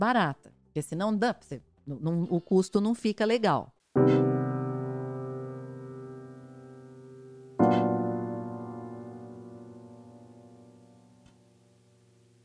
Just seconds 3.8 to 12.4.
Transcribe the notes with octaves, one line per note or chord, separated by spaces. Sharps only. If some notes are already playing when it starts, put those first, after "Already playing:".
C3 D#3 G3 B3
A#2 F#3 B3 D4 F4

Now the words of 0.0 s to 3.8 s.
barata. Porque senão dá, você- não- o custo não fica legal.